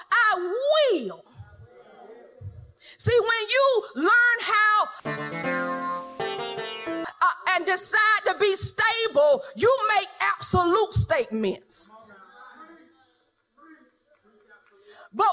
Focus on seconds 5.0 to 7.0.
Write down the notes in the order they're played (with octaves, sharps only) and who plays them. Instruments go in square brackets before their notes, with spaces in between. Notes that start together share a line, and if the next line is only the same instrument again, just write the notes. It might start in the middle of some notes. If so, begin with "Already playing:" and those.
[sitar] D3 [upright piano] A3
[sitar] D3
E3
[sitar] F3 [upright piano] C4
[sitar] A3 [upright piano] G4
[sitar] A#3
A3
[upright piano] E4